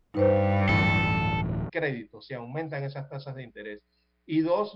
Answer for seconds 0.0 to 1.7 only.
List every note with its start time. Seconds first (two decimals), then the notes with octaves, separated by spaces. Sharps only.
0.15 G2 D#4 B4 C5
0.69 D1 E3 A4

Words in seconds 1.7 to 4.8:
crédito, si aumentan esas tasas de interés. Y dos,